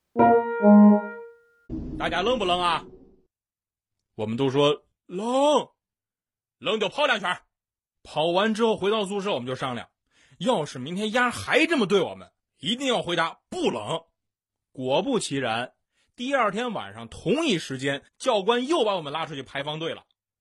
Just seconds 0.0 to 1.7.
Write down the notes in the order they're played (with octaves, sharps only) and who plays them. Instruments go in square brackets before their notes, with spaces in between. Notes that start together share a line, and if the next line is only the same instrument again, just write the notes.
[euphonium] A#3 [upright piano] A#4
[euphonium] G#3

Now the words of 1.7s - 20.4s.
：“大家冷不冷啊？”我们都说冷，冷就跑两圈。跑完之后回到宿舍，我们就商量，要是明天丫还这么对我们，一定要回答不冷。果不其然。第二天晚上同一时间，教官又把我们拉出去排方队了。